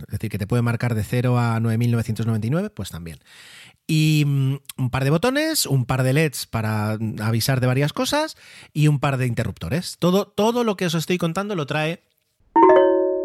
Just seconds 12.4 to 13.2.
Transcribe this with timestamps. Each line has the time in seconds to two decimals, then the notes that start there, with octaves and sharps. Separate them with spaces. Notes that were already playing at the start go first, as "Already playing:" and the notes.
12.56 E4
12.63 F#4
12.69 D#5
12.76 C#5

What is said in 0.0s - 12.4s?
Es decir, que te puede marcar de 0 a 9999, pues también. Y mm, un par de botones, un par de LEDs para avisar de varias cosas y un par de interruptores. Todo, todo lo que os estoy contando lo trae